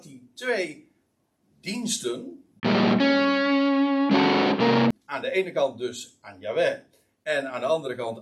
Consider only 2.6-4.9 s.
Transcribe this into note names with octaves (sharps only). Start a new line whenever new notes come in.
A#2 G3 G#3
C#4
G#3 A3 C#4 F#4 A4
C3 A#3 A#4